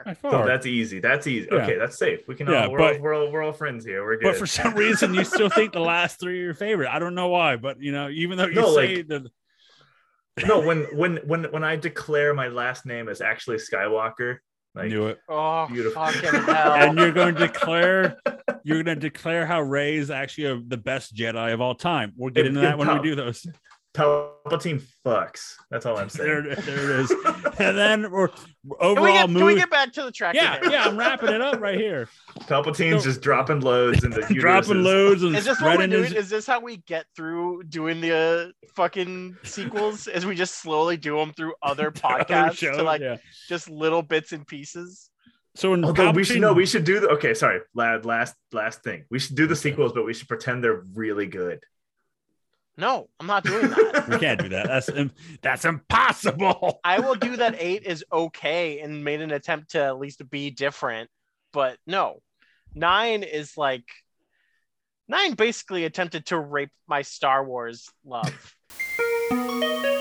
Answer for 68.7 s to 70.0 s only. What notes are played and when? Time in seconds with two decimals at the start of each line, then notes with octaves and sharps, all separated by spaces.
68.80 C7
68.99 A#4
69.31 B3
69.49 C#6
69.62 D#5
69.84 C#5